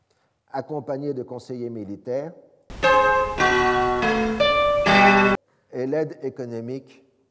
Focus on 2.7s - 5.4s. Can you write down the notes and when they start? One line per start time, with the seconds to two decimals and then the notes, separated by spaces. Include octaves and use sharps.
2.83 G#4 C5
3.38 B2 F#4
4.02 A3
4.40 D5
4.86 B2 G3 G4